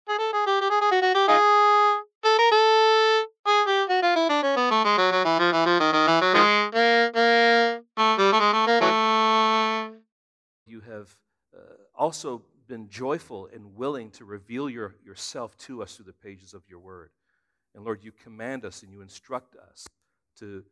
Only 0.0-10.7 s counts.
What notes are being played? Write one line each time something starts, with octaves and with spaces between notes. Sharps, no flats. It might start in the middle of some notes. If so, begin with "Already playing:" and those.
G#4
A4
G#4
G4
G4
G#4
G#4
F#4
F#4
G4
D#4 F4 G#4
A4
A#4
A4
G#4
G4
F#4
F4
E4
D4
C#4
B3
A3
G#3
F#3
F#3
E3
F3
E3
F3
D#3
D#3
E3
F#3
D#3 F3 G#3
A#3
A#3
A3
G3
A3
G#3
A3
A#3
E3 F#3 A3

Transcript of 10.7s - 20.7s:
you have uh, also been joyful and willing to reveal your, yourself to us through the pages of your word. And Lord, you command us and you instruct us to